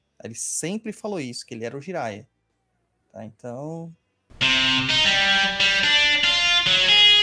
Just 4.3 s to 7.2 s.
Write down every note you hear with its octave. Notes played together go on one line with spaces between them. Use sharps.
C3
D#4
G3
G3
D4
F4
F#3
G#4